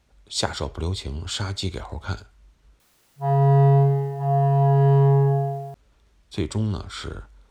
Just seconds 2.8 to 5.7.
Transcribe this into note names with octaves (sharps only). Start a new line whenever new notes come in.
C#3
C#3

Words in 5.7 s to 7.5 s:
最终呢是。